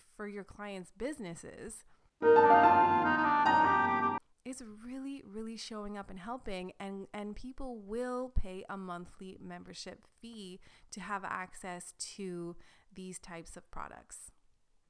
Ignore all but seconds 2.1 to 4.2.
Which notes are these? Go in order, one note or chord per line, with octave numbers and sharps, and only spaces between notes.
D#4 A#4
A5
D4
D#4 F5
F4 A5
D#4
D#4
D4
D#4 A#5
G4
G4
G4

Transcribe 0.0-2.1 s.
for your clients' businesses